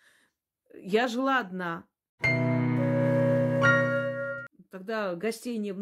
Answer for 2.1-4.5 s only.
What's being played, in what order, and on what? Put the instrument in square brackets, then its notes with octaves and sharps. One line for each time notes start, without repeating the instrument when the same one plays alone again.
[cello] B2 D#3 [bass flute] E5 [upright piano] C7
[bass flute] C#5
[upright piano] C#6 F6 A#6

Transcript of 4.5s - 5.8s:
Тогда гостей не было.